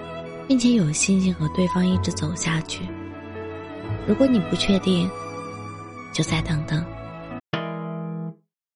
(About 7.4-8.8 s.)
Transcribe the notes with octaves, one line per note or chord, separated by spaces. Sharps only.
E3 G#3 E4 A#4 D5 D#5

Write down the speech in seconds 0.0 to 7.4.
并且有信心和对方一直走下去。如果你不确定，就再等等。